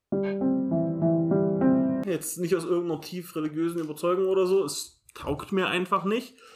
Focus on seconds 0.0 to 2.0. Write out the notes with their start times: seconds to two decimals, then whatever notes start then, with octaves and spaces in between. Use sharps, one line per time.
0.12 G3
0.41 C4
0.71 E3
1.02 E3
1.31 G3
1.61 C4